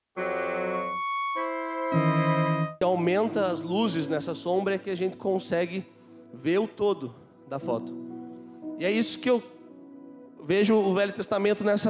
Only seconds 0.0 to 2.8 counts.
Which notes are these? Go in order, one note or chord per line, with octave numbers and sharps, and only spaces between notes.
F2 F#3 G4
C#6
E4 C5
D#3 E3 C#4 D#5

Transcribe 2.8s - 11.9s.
aumenta as luzes nessa sombra, é que a gente consegue ver o todo da foto. E é isso que eu vejo o Velho Testamento nessa